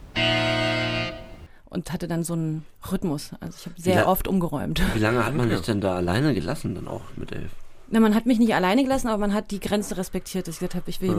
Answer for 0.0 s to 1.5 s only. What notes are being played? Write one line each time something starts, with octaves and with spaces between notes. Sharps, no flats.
A#2 F3 D#4 E5 F#5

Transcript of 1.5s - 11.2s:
und hatte dann so einen Rhythmus. Also ich habe sehr oft umgeräumt. Wie lange hat man dich denn da alleine gelassen dann auch mit elf? Na, man hat mich nicht alleine gelassen, aber man hat die Grenze respektiert, dass ich gesagt habe, ich will hier Ja.